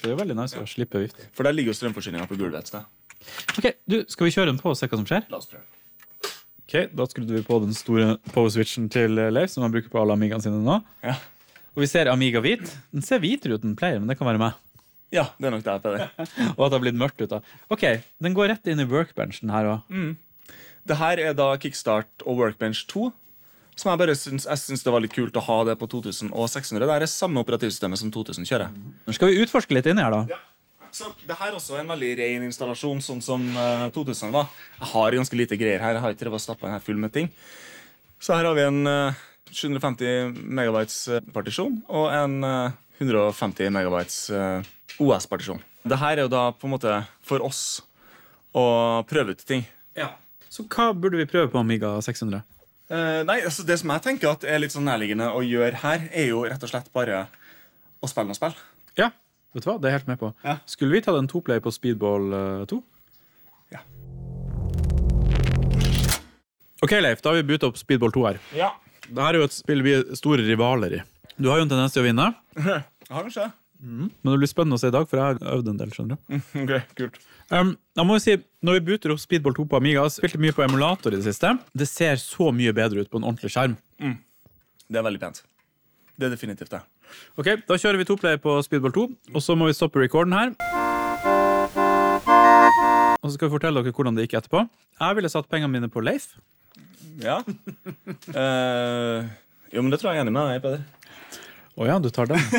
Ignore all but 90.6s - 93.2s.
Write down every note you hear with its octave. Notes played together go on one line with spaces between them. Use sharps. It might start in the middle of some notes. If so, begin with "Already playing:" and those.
Already playing: F5
A#3 D4 F4
G3 D4 F4
G3 D4 F4
A#3 D4 F4 C6
A#5
A#5
A#3 D4 F4